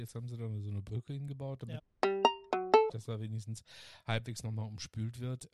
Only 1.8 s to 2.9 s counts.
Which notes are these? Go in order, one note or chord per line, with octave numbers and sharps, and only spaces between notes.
G3
A#5
F#3
A4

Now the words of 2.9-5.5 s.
das da wenigstens halbwegs nochmal umspült wird.